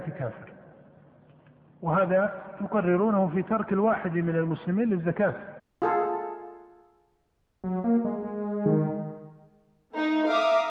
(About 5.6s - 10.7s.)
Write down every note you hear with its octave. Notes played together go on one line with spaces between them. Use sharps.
F4 G#4 A4
F#3
A#3
G#3
G#3
D#3
A3 D#4
E5 F5 A#5 D6 D#6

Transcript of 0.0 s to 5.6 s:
كافر. وهذا يقررونه في ترك الواحد من المسلمين للزكاة